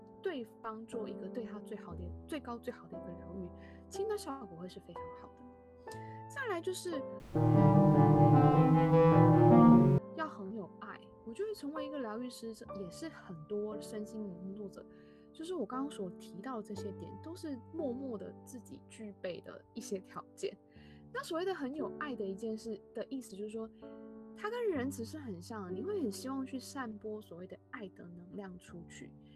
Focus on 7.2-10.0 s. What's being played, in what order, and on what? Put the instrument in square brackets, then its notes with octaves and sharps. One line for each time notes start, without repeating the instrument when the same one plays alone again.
[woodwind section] A#2 [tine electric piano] D#3
[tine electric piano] D3 [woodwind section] G3
[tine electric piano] D#3 [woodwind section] G3
[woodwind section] A#2 [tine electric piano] D3
[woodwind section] A#2 [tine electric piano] D#3
[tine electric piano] D3 [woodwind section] C4
[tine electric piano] D#3 [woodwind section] E3
[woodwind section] E3
E3
[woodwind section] A#2 [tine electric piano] D#3
[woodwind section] A#2 [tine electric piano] E3
[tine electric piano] F3 [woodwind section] A#3
[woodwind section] C#3 [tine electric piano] F#3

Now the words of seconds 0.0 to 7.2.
对方做一个对他最好的、最高最好的一个疗愈，其实效果会是非常好的。再来就是